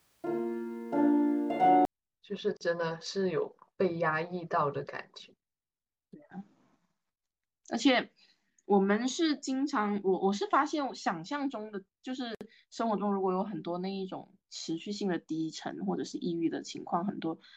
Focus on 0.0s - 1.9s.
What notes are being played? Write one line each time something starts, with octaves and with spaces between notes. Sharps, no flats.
A#3 F4
A#3 D4 F4
F5
F#3 D4 F4 F#5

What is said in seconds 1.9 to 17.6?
就是真的是有被压抑到的感觉。对啊而且我们是经常，我我是发现，我想象中的就是生活中如果有很多那一种持续性的低沉或者是抑郁的情况，很多